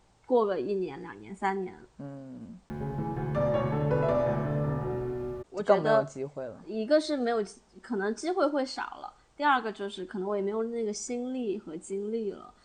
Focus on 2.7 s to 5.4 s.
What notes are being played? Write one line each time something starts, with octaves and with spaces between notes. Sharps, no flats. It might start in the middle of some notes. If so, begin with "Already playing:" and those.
Already playing: D2
C#3
E3
D2
E1 D5
D2 C#5
D3 A4
E1 B4
E5
E1 D5
D2
D3
E1
B2
B2